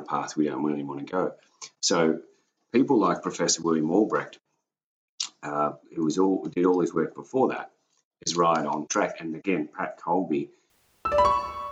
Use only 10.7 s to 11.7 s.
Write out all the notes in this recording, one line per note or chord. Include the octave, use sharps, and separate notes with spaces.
E6
D5
B5
C#6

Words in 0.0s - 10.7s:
path we don't really want to go. So people like Professor William Albrecht, uh, who was all did all his work before that, is right on track. And again, Pat Colby,